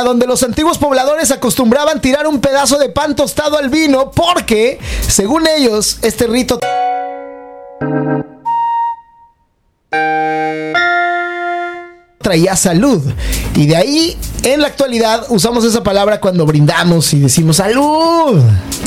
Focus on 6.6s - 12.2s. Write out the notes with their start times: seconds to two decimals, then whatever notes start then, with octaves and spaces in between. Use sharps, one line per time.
6.62 C#4 B4 F#5
7.81 D3 C4 D#4
8.45 A#5
9.93 D#3 G5
10.75 F4 F5 A6 A#6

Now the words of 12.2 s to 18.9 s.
traía salud. Y de ahí, en la actualidad, usamos esa palabra cuando brindamos y decimos salud.